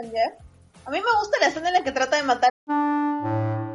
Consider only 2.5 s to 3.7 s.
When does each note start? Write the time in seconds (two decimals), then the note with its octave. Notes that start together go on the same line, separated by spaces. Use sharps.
2.69 D4
3.22 A2